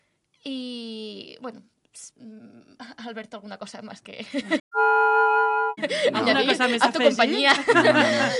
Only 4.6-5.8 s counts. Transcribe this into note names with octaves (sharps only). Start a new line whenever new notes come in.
A4 G#5 B5 F6